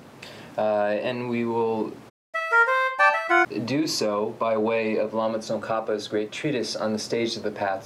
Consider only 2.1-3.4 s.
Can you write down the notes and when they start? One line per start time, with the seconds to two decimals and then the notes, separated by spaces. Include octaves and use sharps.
2.35 E5
2.52 A#4
2.67 C5
2.99 D5 G5 A5
3.14 E5
3.30 F4 F#5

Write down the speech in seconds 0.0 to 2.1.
Uh, and we will